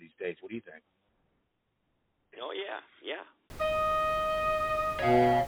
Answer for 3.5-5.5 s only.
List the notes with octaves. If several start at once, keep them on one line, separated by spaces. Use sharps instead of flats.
D#5
B2 C#5 F5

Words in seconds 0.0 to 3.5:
these days. What do you think? Oh yeah, yeah,